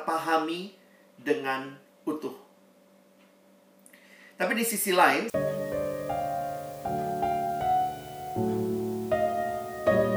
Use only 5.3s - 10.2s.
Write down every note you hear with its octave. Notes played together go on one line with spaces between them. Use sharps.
D3 G3 C#5 D#5
C5 D5
F5 G5
D3 F#3 A3 F5 G5
F5 G5
E5 F#5
A2 F#3 A3
D#5 F5
A#2 G3 C#5 D#5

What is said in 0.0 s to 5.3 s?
pahami dengan utuh. Tapi di sisi lain,